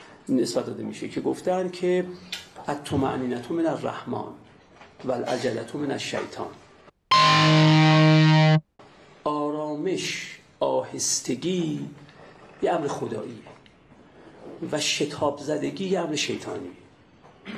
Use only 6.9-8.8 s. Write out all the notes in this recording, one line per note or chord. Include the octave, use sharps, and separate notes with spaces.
D#3 C6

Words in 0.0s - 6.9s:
نسبت داده میشه که گفتن که الطمأنینة من الرحمن و العجلة من الشیطان.